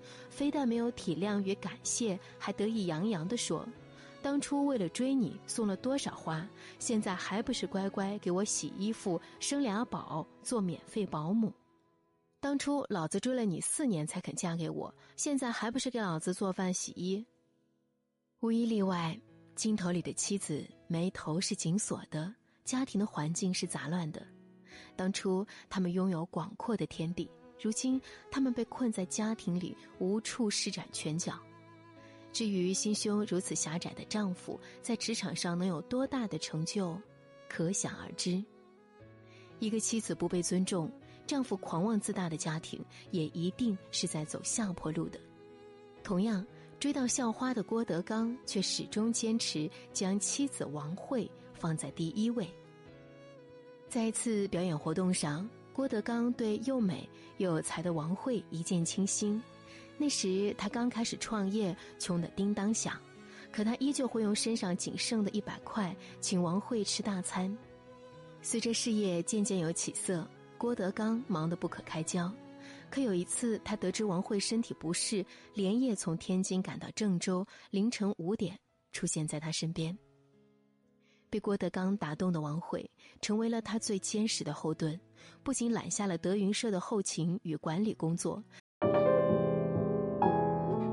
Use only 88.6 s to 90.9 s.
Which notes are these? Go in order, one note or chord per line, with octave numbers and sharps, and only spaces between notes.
E2 C3 E3 G#3 D5
D5
C5
C5
E2 C3 E3 G#3
E2 C3 E3 G#3
E2 C3 E3 G#3 G#5
B2 A3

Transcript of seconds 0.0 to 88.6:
非但没有体谅与感谢，还得意洋洋地说：“当初为了追你送了多少花，现在还不是乖乖给我洗衣服、生俩宝、做免费保姆？当初老子追了你四年才肯嫁给我，现在还不是给老子做饭洗衣？”无一例外，镜头里的妻子眉头是紧锁的，家庭的环境是杂乱的。当初他们拥有广阔的天地，如今他们被困在家庭里，无处施展拳脚。至于心胸如此狭窄的丈夫，在职场上能有多大的成就，可想而知。一个妻子不被尊重，丈夫狂妄自大的家庭，也一定是在走下坡路的。同样，追到校花的郭德纲，却始终坚持将妻子王慧放在第一位。在一次表演活动上，郭德纲对又美又有才的王慧一见倾心。那时他刚开始创业，穷得叮当响，可他依旧会用身上仅剩的一百块请王慧吃大餐。随着事业渐渐有起色，郭德纲忙得不可开交。可有一次，他得知王慧身体不适，连夜从天津赶到郑州，凌晨五点出现在他身边。被郭德纲打动的王慧，成为了他最坚实的后盾。不仅揽下了德云社的后勤与管理工作，